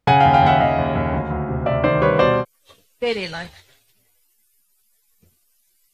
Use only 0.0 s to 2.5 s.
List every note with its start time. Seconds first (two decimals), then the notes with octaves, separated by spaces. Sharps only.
0.07 C#3 F#5 G#5
0.20 F5 G5
0.25 D#2
0.33 F5 G5
0.42 D#2 E5 F#5
0.60 D#2 D#5 F5
0.78 D#2
0.95 D#2
1.13 D2
1.30 D2
1.49 C3
1.66 C3 D5 E5
1.84 D#3 C5 D5
2.01 G3 B4 C#5
2.19 B2 C5 D5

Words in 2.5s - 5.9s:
Daily life.